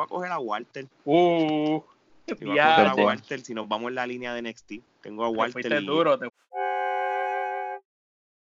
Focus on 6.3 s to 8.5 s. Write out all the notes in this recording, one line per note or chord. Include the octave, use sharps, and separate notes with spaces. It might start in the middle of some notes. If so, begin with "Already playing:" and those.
G4 C5 F#5 G#5